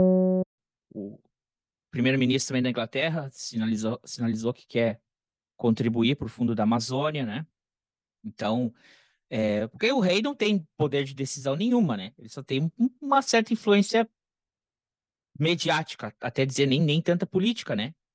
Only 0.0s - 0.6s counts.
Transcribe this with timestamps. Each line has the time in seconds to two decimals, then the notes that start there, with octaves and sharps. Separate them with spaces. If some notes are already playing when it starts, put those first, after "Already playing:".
Already playing: F#3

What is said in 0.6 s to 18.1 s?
o, o primeiro-ministro também da Inglaterra sinalizou, sinalizou que quer contribuir para o fundo da Amazônia, né? Então, é, porque o rei não tem poder de decisão nenhuma, né? Ele só tem um- uma certa influência mediática, até dizer nem, nem tanta política, né?